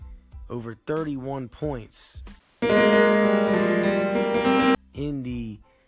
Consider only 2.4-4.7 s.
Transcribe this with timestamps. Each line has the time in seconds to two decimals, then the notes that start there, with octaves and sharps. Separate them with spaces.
2.62 A#3
2.69 G#3
2.77 A#3
2.93 G#3
3.23 G3
3.47 G3
3.53 F3
3.83 G3
4.15 A#3
4.34 A#3
4.45 C4
4.59 A#3